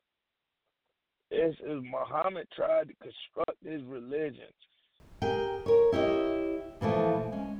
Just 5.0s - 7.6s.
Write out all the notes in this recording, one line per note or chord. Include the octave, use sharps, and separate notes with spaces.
G4 G#4 A#4 G5
A#4 C#5
E4 G4 C#5 D#5
A#2 E3 F3 A3
G#3 C#4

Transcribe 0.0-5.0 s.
this is Muhammad tried to construct his religion